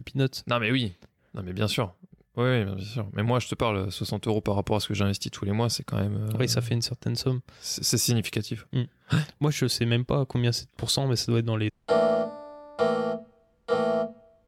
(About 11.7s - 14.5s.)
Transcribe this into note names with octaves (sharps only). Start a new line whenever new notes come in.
A2 E3 A#3 D4
A2 E3 A#3
A2 E3 A#3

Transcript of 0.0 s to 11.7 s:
peanuts. Non, mais oui. Non, mais bien sûr. Oui, bien sûr. Mais moi, je te parle 60 euros par rapport à ce que j'investis tous les mois, c'est quand même. Euh, oui, ça fait une certaine somme. C'est significatif. Hmm. moi, je sais même pas combien c'est de pourcents, mais ça doit être dans les